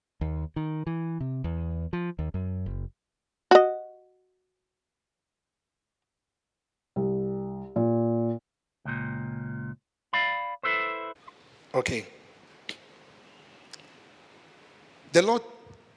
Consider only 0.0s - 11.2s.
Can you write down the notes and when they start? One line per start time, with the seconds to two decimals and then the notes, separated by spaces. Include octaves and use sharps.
0.21 D#2
0.56 D#3
0.87 E3
1.20 C3
1.44 E2
1.93 F3
2.19 D#2
2.34 F#2
2.66 F#1
3.51 F#4 D#5
6.96 C2
7.76 A#2
8.85 C#2 A#2
10.13 D5 F5 B5
10.63 E4 A4 B4 C5